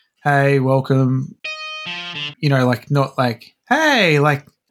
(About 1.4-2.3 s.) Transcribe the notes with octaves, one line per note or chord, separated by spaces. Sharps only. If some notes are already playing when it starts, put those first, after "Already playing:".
D#5
F3
D3